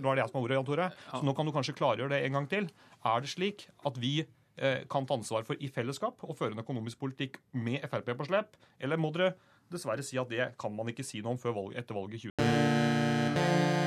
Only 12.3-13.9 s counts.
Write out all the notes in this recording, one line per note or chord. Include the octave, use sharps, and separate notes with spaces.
A#2 D3
D3 F3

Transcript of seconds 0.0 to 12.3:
Nå er det jeg som har ordet, Jan Tore. Så nå kan du kanskje klargjøre det en gang til. Er det slik at vi Eh, kan ta ansvar for i fellesskap og føre en økonomisk politikk med Frp på slep? Eller må dere dessverre si at det kan man ikke si noe om før valget, etter valget i